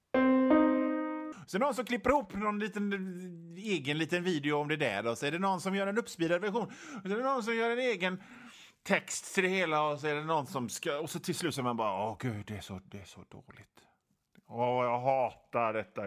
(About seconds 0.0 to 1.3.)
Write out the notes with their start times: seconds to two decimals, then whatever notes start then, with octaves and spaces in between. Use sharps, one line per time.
0.14 C4
0.50 D#4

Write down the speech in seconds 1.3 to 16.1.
Sen någon som klipper ihop någon liten egen liten video om det där. Och så är det någon som gör en uppspeedad version. Och så är det någon som gör en egen text till det hela. Och så är det någon som ska... Och så till slut så är man bara, åh gud, det är så, det är så dåligt. Åh, jag hatar detta